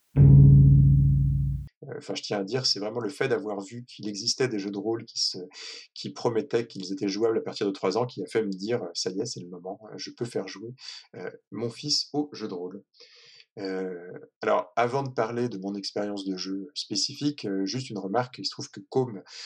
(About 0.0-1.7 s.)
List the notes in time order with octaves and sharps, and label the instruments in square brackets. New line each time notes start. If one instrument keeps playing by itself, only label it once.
[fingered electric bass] B1 E2 G2 C#3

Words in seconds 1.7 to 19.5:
enfin, je tiens à dire, c'est vraiment le fait d'avoir vu qu'il existait des jeux de rôle qui se, qui promettaient qu'ils étaient jouables à partir de trois ans, qui a fait me dire, ça y est, c'est le moment, je peux faire jouer mon fils au jeu de rôle. Euh, alors, avant de parler de mon expérience de jeu spécifique, euh, juste une remarque. Il se trouve que Com,